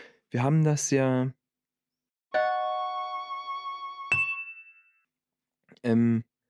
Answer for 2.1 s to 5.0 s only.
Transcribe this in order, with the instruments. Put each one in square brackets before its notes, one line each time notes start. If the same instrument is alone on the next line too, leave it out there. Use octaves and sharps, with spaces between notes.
[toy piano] D#5 [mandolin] F#5 [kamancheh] C#6
[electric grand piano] E7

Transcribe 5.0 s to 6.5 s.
ähm,